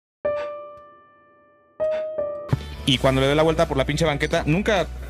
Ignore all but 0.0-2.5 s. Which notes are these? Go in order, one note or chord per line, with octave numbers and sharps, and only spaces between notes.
D5
D#5
D5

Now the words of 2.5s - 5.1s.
Y cuando le doy la vuelta por la pinche banqueta, nunca